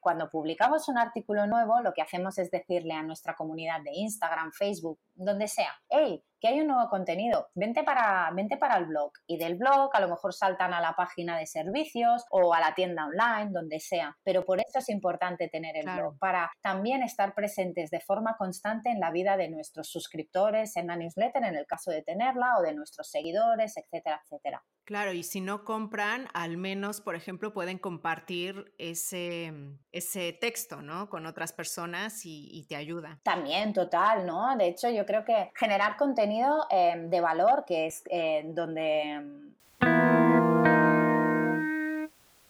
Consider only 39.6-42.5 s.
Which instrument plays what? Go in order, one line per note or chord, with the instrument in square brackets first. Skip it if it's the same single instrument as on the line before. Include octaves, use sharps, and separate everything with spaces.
[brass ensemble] E3 A#3 F4 [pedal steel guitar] B3 E4
[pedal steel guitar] D#4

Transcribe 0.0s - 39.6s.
cuando publicamos un artículo nuevo, lo que hacemos es decirle a nuestra comunidad de Instagram, Facebook, donde sea, hey, que hay un nuevo contenido, vente para, vente para el blog. Y del blog a lo mejor saltan a la página de servicios o a la tienda online, donde sea. Pero por eso es importante tener el blog, para también estar presentes de forma constante en la vida de nuestros suscriptores, en la newsletter, en el caso de tenerla, o de nuestros seguidores, etcétera, etcétera. Claro, y si no compran, al menos, por ejemplo, pueden compartir ese, ese texto, ¿no? Con otras personas y, te ayuda. También, total, ¿no? De hecho, yo creo que generar contenido eh, de valor, que es eh, donde mm,